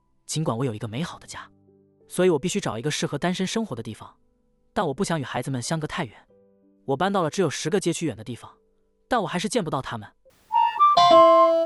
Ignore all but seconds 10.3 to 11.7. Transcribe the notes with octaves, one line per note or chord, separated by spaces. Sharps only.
A5 A#5
D6
F5 G5 B5 C6
E4